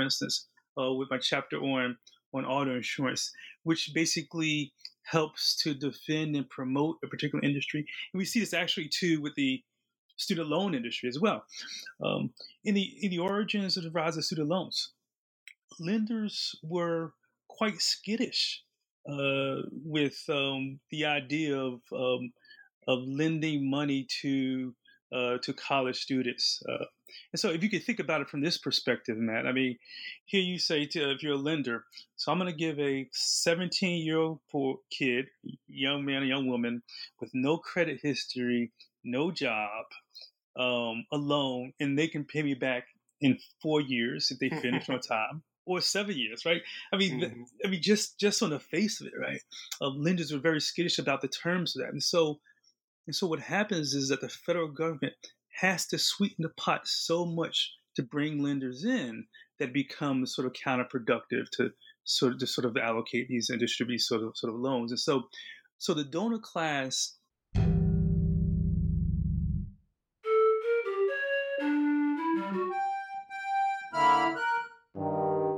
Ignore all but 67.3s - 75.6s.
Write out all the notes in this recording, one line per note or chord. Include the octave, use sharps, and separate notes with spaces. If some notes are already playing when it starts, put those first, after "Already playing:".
D1 G1 E3 G3
A4
A#4
G4
C#5
D4
E4
G3
F#4
G5
G5
D3 A#3 E4 B5 F6
A#4 F#6
G2 D#3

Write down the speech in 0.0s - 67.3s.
instance, uh, with my chapter on on auto insurance, which basically helps to defend and promote a particular industry. And we see this actually too with the student loan industry as well. Um, in the in the origins of the rise of student loans, lenders were quite skittish uh, with um, the idea of um, of lending money to uh, to college students. Uh, and so, if you could think about it from this perspective, Matt, I mean, here you say to if you're a lender, so I'm going to give a 17 year old kid, young man, a young woman with no credit history, no job, um, a loan, and they can pay me back in four years if they finish on time. Or seven years, right? I mean, mm-hmm. I mean, just just on the face of it, right? Uh, lenders were very skittish about the terms of that, and so and so what happens is that the federal government has to sweeten the pot so much to bring lenders in that becomes sort of counterproductive to sort of to sort of allocate these and distribute sort of sort of loans. And so so the donor class,